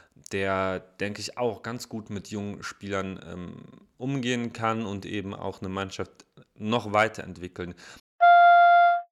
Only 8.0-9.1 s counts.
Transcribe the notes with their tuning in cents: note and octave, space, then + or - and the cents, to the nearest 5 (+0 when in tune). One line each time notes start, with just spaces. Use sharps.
F5 -5